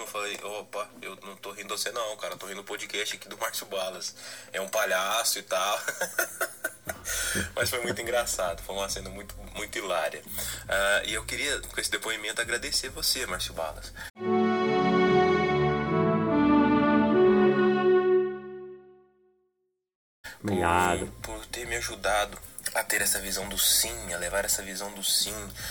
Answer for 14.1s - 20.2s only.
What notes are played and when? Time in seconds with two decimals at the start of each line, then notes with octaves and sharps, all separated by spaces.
14.21 A2 F#3 A3 F#4
14.63 D2 C#3 F#3 A3
15.05 E2 D3 G#3
15.47 D2 D3 A3
15.88 G#2 E3 A3 E4
16.30 C#2 B2 A3 D4
16.72 E2 B2 A3
17.14 C#2 C#3 G#3 F#4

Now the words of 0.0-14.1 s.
Eu falei, opa, eu não tô rindo você não, cara, tô rindo do podcast aqui do Márcio Balas. É um palhaço e tal. Mas foi muito engraçado, foi uma cena muito, muito hilária. Uh, e eu queria, com esse depoimento, agradecer você, Márcio Balas,